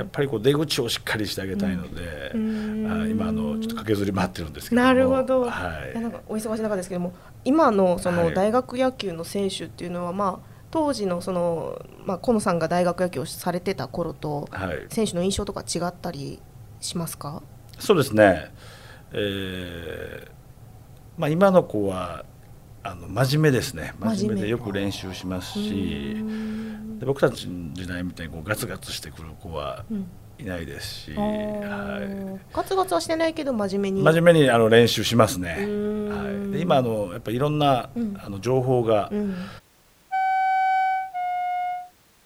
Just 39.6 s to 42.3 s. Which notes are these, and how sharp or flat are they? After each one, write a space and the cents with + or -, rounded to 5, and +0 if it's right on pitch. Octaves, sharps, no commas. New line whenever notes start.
F#5 +45
F#5 -45